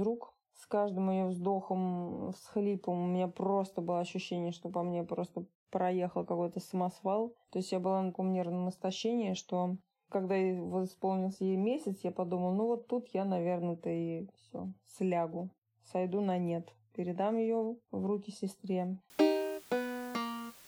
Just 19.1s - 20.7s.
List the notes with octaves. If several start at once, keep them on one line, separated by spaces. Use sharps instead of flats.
D#4 G4
B3
A#3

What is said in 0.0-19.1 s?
рук. С каждым ее вздохом, с хлипом у меня просто было ощущение, что по мне просто проехал какой-то самосвал. То есть я была на таком нервном истощении, что когда исполнился ей месяц, я подумала, ну вот тут я, наверное-то и все, слягу, сойду на нет. Передам ее в руки сестре